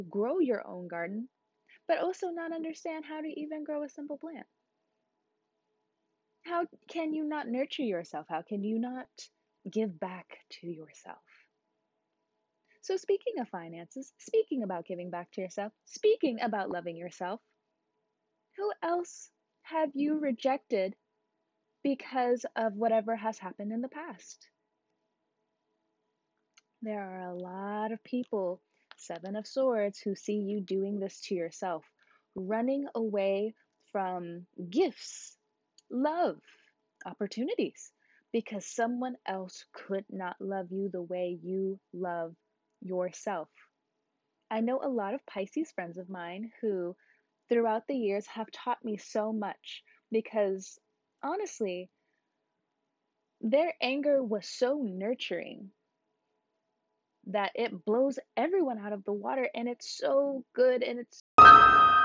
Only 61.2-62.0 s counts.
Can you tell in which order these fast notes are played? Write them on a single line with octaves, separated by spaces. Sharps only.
D#6 E6 G6